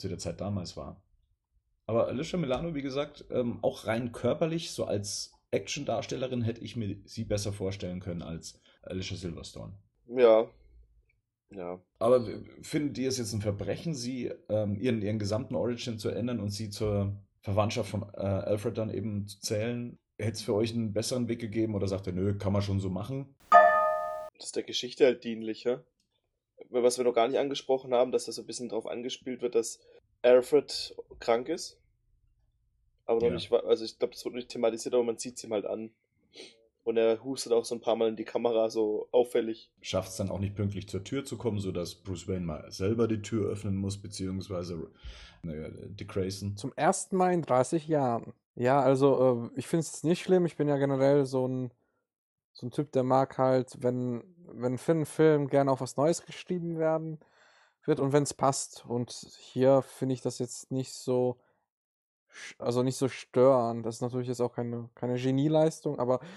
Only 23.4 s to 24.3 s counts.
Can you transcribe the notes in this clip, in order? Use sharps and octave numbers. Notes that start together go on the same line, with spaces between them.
D#5 F5 A5 D#6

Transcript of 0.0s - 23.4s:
zu der Zeit damals war. Aber Alicia Milano, wie gesagt, ähm, auch rein körperlich, so als Action-Darstellerin hätte ich mir sie besser vorstellen können als Alicia Silverstone. Ja. Ja. Aber findet ihr es jetzt ein Verbrechen, sie ähm, ihren, ihren gesamten Origin zu ändern und sie zur Verwandtschaft von äh, Alfred dann eben zu zählen? Hätte es für euch einen besseren Weg gegeben oder sagt ihr, nö, kann man schon so machen?